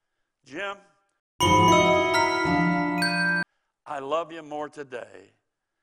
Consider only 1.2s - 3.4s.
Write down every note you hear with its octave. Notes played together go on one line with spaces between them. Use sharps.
G#2 F3 F#4 B5 C#7 G7
E4 F#4 D#5 E6 C#7
A#5 F6 B6
F3 D4 F5
G6 D#7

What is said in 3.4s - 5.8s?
I love you more today